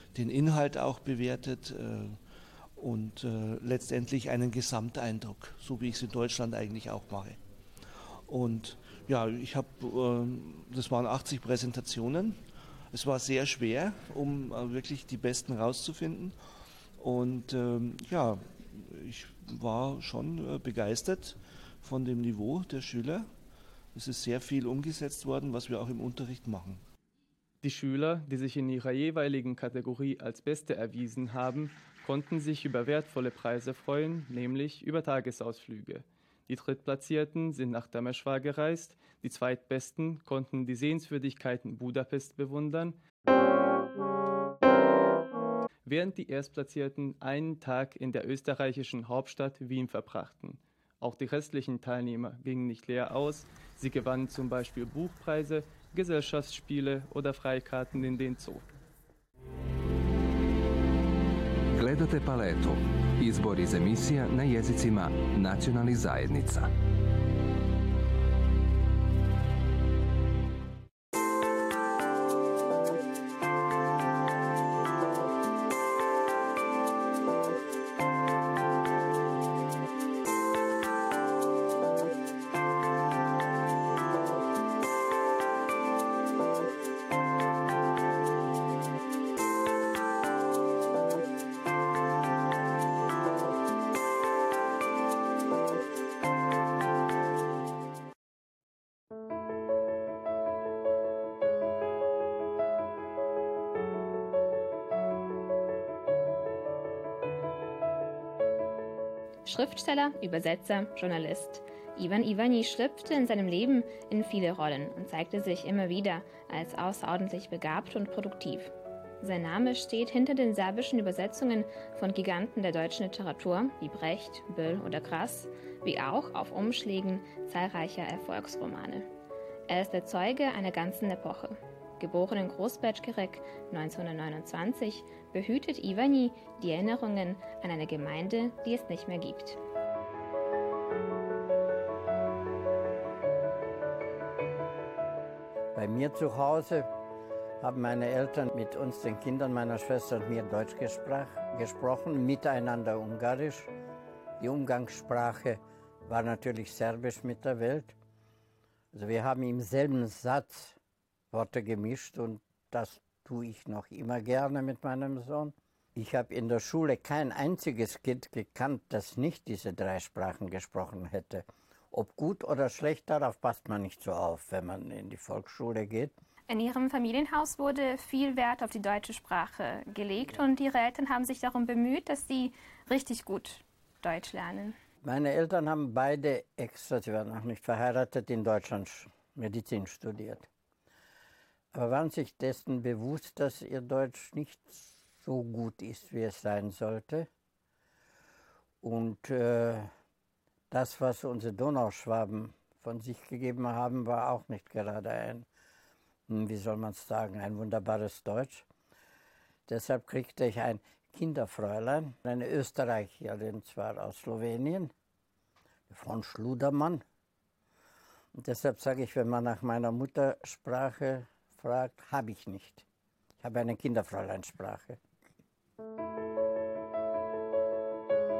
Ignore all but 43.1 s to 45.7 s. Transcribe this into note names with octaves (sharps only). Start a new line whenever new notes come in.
A#2 G3 C4 C#4 G4
C#3 G3 C#4
E3 G3 C4 C#4 F4 A#4
E3 A#3 C#4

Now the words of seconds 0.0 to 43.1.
den Inhalt auch bewertet. Äh, und äh, letztendlich einen Gesamteindruck, so wie ich es in Deutschland eigentlich auch mache. Und ja, ich habe, äh, das waren 80 Präsentationen. Es war sehr schwer, um äh, wirklich die besten rauszufinden. Und ähm, ja, ich war schon äh, begeistert von dem Niveau der Schüler. Es ist sehr viel umgesetzt worden, was wir auch im Unterricht machen. Die Schüler, die sich in ihrer jeweiligen Kategorie als Beste erwiesen haben, konnten sich über wertvolle Preise freuen, nämlich über Tagesausflüge. Die Drittplatzierten sind nach Temeschwar gereist, die Zweitbesten konnten die Sehenswürdigkeiten Budapest bewundern,